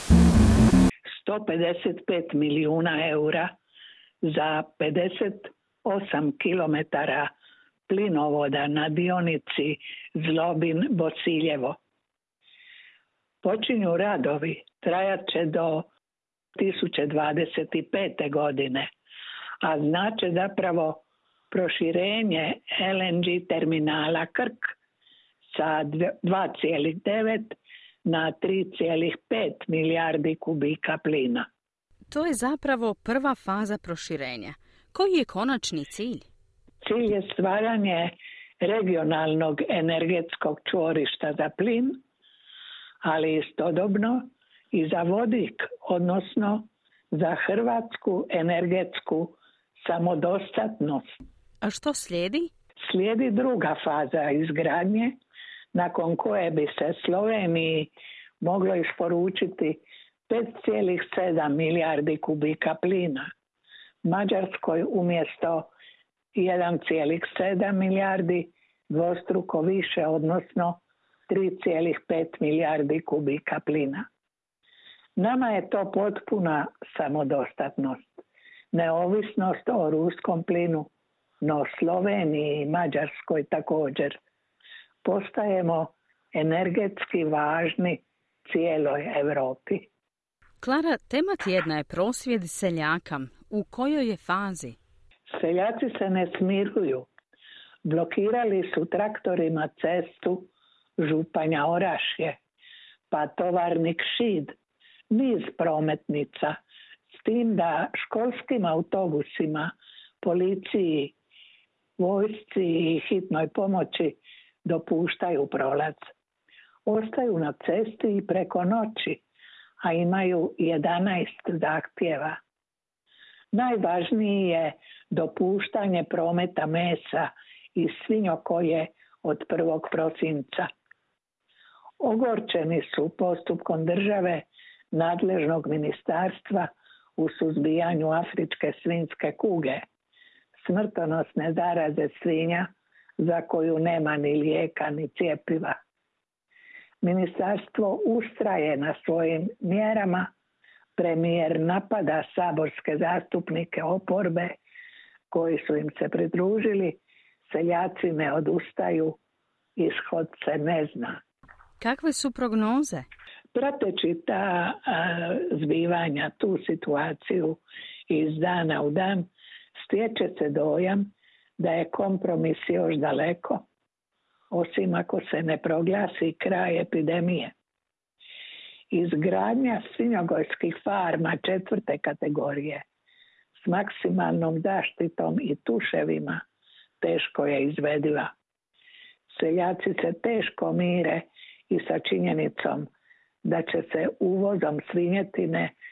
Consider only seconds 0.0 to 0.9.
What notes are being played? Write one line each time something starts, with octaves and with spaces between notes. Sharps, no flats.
D2 F3 A#3
G1 C#2 G2 A3
A#1 B2 D#3 A3
D1 F#3 C4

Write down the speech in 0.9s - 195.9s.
155 milijuna eura za 58 kilometara plinovoda na dionici Zlobin-Bosiljevo. Počinju radovi, trajat će do 2025. godine, a znače zapravo proširenje LNG terminala Krk sa 2,9 na 3,5 milijardi kubika plina. To je zapravo prva faza proširenja. Koji je konačni cilj? Cilj je stvaranje regionalnog energetskog čvorišta za plin, ali istodobno i za vodik, odnosno za hrvatsku energetsku samodostatnost. A što slijedi? Slijedi druga faza izgradnje nakon koje bi se Sloveniji moglo isporučiti 5,7 milijardi kubika plina. Mađarskoj umjesto 1,7 milijardi dvostruko više, odnosno 3,5 milijardi kubika plina. Nama je to potpuna samodostatnost, neovisnost o ruskom plinu, no Sloveniji i Mađarskoj također postajemo energetski važni cijeloj Europi. Klara, tema tjedna je prosvjed seljaka. U kojoj je fazi? Seljaci se ne smiruju. Blokirali su traktorima cestu Županja Orašje, pa tovarnik Šid, niz prometnica, s tim da školskim autobusima, policiji, vojsci i hitnoj pomoći dopuštaju prolaz. Ostaju na cesti i preko noći, a imaju 11 zahtjeva. Najvažniji je dopuštanje prometa mesa i svinjokoje od 1. prosinca. Ogorčeni su postupkom države nadležnog ministarstva u suzbijanju afričke svinske kuge, smrtonosne zaraze svinja za koju nema ni lijeka ni cjepiva. Ministarstvo ustraje na svojim mjerama, premijer napada saborske zastupnike oporbe koji su im se pridružili, seljaci ne odustaju, ishod se ne zna. Kakve su prognoze? Prateći ta zbivanja, tu situaciju iz dana u dan, stječe se dojam da je kompromis još daleko, osim ako se ne proglasi kraj epidemije. Izgradnja svinjogojskih farma četvrte kategorije s maksimalnom zaštitom i tuševima teško je izvediva. Seljaci se teško mire i sa činjenicom da će se uvozom svinjetine